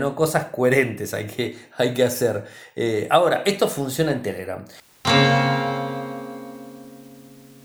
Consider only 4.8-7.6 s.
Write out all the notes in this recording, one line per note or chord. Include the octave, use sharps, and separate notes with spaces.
C#3 A#3 C4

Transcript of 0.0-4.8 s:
¿No? Cosas coherentes hay que, hay que hacer. Eh, ahora, esto funciona en Telegram.